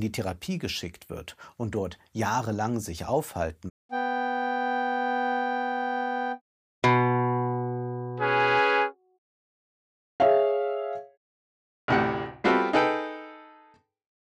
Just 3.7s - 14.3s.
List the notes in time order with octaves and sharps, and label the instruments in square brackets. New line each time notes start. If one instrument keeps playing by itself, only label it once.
[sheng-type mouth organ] B3 G5
[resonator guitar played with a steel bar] B2
[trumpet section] C#4 G#4 B4
[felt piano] G#4 C#5 E5 F5
[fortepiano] A1 D2 A2 C3 F#5
G3 B3 C4 F4 F#4 A4
D#4 G#4 A4 B4 G5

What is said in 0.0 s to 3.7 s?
die Therapie geschickt wird und dort jahrelang sich aufhalten